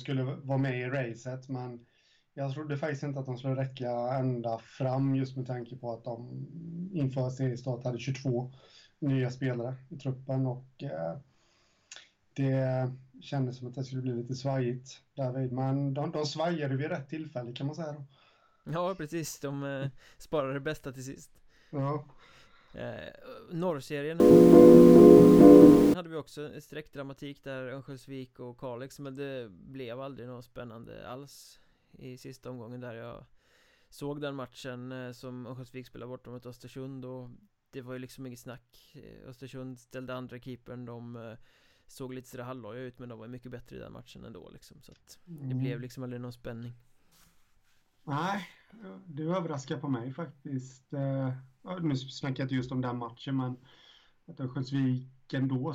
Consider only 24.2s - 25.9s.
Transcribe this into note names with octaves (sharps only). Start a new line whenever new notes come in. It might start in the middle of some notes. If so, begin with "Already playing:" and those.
Already playing: G#3 B3 D4 F4
F3
G#3 B3 D4 F4
F3
G#3 B3 D4 F4
F3
G#3 B3 D4 F4
D#3